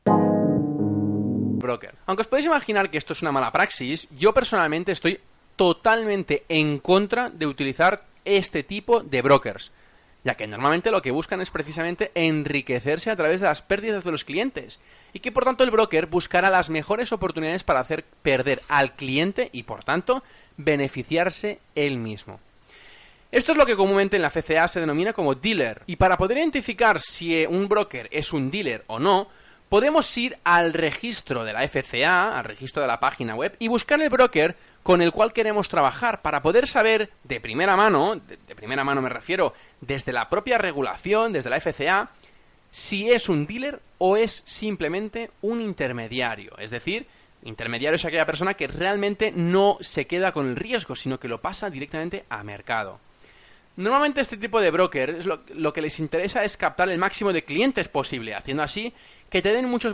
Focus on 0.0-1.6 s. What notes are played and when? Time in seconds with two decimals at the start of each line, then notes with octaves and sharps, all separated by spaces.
0.06 G#2 D#3 F3 G#3 B3 D#4
0.43 D3
0.79 G#2
1.15 G#2
1.25 B2
1.35 G#2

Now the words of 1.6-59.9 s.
broker. Aunque os podéis imaginar que esto es una mala praxis, yo personalmente estoy totalmente en contra de utilizar este tipo de brokers ya que normalmente lo que buscan es precisamente enriquecerse a través de las pérdidas de los clientes, y que por tanto el broker buscará las mejores oportunidades para hacer perder al cliente y por tanto beneficiarse él mismo. Esto es lo que comúnmente en la FCA se denomina como dealer. Y para poder identificar si un broker es un dealer o no, podemos ir al registro de la FCA, al registro de la página web, y buscar el broker con el cual queremos trabajar para poder saber de primera mano, de, primera mano me refiero, desde la propia regulación, desde la FCA, si es un dealer o es simplemente un intermediario. Es decir, intermediario es aquella persona que realmente no se queda con el riesgo, sino que lo pasa directamente a mercado. Normalmente este tipo de brokers lo, lo, que les interesa es captar el máximo de clientes posible, haciendo así que te den muchos